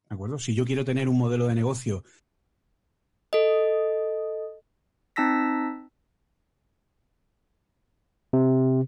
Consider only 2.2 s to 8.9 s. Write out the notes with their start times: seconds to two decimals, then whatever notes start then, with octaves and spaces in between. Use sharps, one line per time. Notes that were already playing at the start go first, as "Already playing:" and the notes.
3.33 A4 D#5
5.16 C4 D#4 A5 E6 A#6 B6
8.33 C3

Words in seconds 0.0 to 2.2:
¿De acuerdo? Si yo quiero tener un modelo de negocio